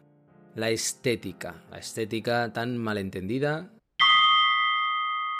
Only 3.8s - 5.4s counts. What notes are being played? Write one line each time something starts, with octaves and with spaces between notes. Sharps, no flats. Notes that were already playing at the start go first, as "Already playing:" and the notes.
C#6 D#6 B6 C7 G7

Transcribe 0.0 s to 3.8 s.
la estética. La estética tan malentendida.